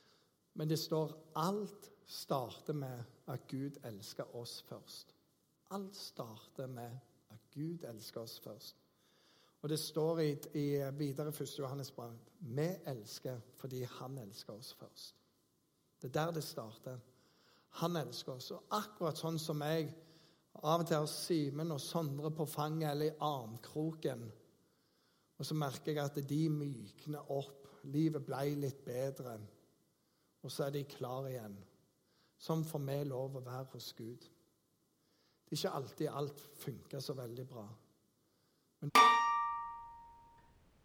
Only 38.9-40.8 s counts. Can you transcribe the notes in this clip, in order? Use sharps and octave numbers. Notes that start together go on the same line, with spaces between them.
A#5 D6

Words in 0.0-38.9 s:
men det står alt starter med at Gud elsker oss først. Alt starter med at Gud elsker oss først. Og det står i, i videre 1. Johannes brev vi elsker fordi han elsker oss først. Det er der det starter. Han elsker oss. Og akkurat sånn som jeg av og til har Simen og Sondre på fanget eller i armkroken, og så merker jeg at de mykner opp. Livet ble litt bedre. Og så er de klare igjen. Sånn får vi lov å være hos Gud. Det er ikke alltid alt funker så veldig bra. Men